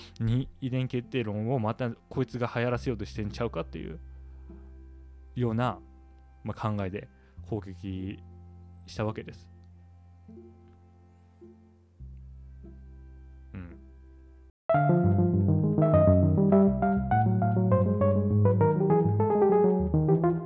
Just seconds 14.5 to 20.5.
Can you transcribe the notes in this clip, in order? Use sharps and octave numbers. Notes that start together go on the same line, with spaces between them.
E5
D3 F5
F3
G2
F3
G2
D#3
G#3
D#3 E5
F#2 D#5
F#2
D#3
G3
G3 E5
C2
G3 F5
C2
A2 F#5
F#3
A2 F5
F#3
G2 C5
G#3
G2 C#5
G#3
G#2
F#3 B4
D#3 A#4
F#3 G4
E3 G#4
G#2
G#3 A4
G#3 G#4
G4
F#3 G#4
F#3
D#2
D#3
E3 G4
F4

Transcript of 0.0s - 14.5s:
に遺伝決定論をまたこいつが流行らせようとしてんちゃうかっていうような、まあ、考えで攻撃したわけです。うん。